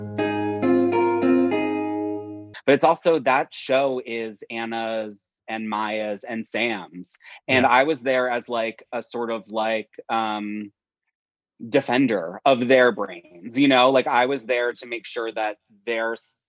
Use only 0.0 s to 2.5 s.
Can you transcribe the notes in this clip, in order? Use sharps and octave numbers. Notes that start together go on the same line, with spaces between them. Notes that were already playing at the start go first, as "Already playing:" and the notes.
Already playing: G#2 G#3
D#4 G#4
C4 F4
F4 A#4
C4 F4
D#4 G#4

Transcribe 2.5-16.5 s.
But it's also that show is Anna's and Maya's and Sam's. And Yeah. I was there as like a sort of like um defender of their brains, you know, like I was there to make sure that their